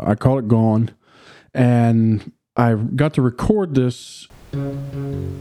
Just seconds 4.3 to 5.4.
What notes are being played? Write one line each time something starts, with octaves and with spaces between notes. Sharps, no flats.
C#3
C#3
C#3
F#2